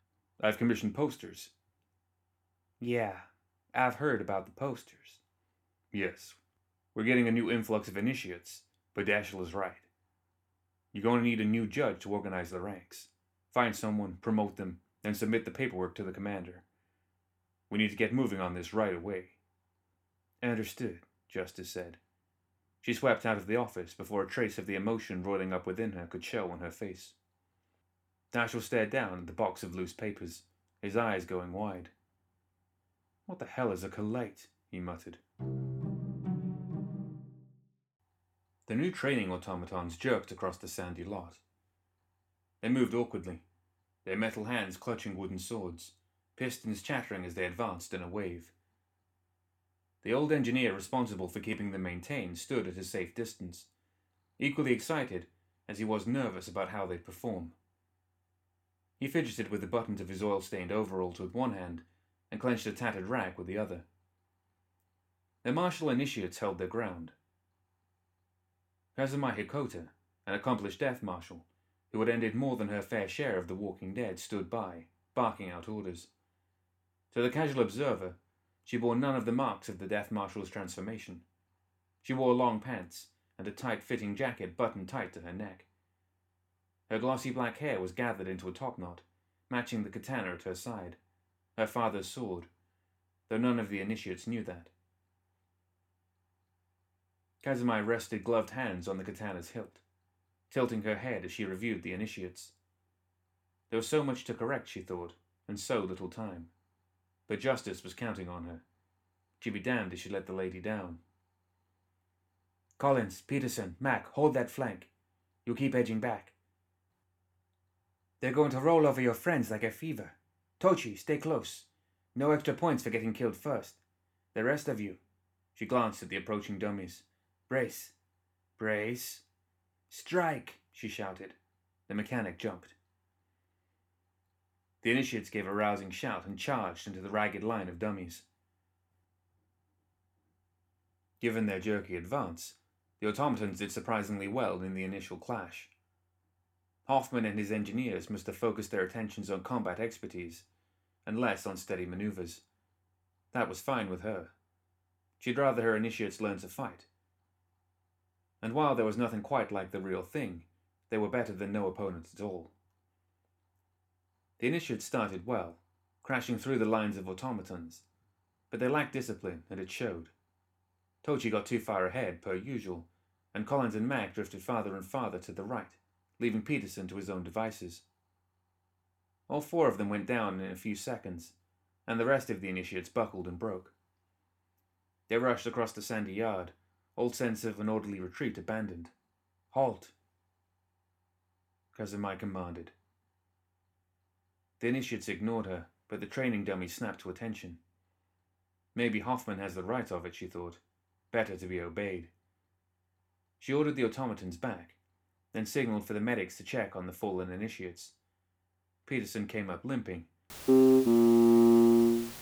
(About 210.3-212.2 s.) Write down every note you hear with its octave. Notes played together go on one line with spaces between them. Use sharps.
C3
A#2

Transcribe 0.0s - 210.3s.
I've commissioned posters. Yeah, I've heard about the posters. Yes, we're getting a new influx of initiates, but Dashel is right. You're going to need a new judge to organize the ranks. Find someone, promote them, and submit the paperwork to the commander. We need to get moving on this right away. Understood, Justice said. She swept out of the office before a trace of the emotion roiling up within her could show on her face. Dashel stared down at the box of loose papers, his eyes going wide. What the hell is a collate? he muttered. The new training automatons jerked across the sandy lot. They moved awkwardly, their metal hands clutching wooden swords, pistons chattering as they advanced in a wave. The old engineer responsible for keeping them maintained stood at a safe distance, equally excited as he was nervous about how they'd perform. He fidgeted with the buttons of his oil stained overalls with one hand and clenched a tattered rag with the other. The martial initiates held their ground, Kazuma Hikota, an accomplished death marshal, who had ended more than her fair share of the walking dead, stood by, barking out orders. To the casual observer, she bore none of the marks of the death marshal's transformation. She wore long pants and a tight fitting jacket buttoned tight to her neck. Her glossy black hair was gathered into a topknot, matching the katana at her side, her father's sword, though none of the initiates knew that. Kazumi rested gloved hands on the katana's hilt, tilting her head as she reviewed the initiates. There was so much to correct, she thought, and so little time. But justice was counting on her. She'd be damned if she let the lady down. Collins, Peterson, Mac, hold that flank. You keep edging back. They're going to roll over your friends like a fever. Tochi, stay close. No extra points for getting killed first. The rest of you. She glanced at the approaching dummies. Brace. Brace. Strike, she shouted. The mechanic jumped. The initiates gave a rousing shout and charged into the ragged line of dummies. Given their jerky advance, the automatons did surprisingly well in the initial clash. Hoffman and his engineers must have focused their attentions on combat expertise, and less on steady maneuvers. That was fine with her. She'd rather her initiates learn to fight. And while there was nothing quite like the real thing, they were better than no opponents at all. The initiates started well, crashing through the lines of automatons, but they lacked discipline, and it showed. Tochi got too far ahead, per usual, and Collins and Mac drifted farther and farther to the right, leaving Peterson to his own devices. All four of them went down in a few seconds, and the rest of the initiates buckled and broke. They rushed across the sandy yard, all sense of an orderly retreat abandoned. Halt! Kazumi commanded. The initiates ignored her, but the training dummy snapped to attention. Maybe Hoffman has the right of it, she thought. Better to be obeyed. She ordered the automatons back, then signaled for the medics to check on the fallen initiates. Peterson came up limping,